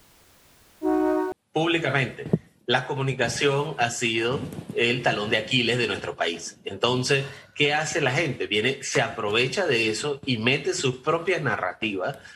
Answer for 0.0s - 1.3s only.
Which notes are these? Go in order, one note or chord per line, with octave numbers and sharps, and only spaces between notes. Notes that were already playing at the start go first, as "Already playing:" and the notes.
D#4 F#4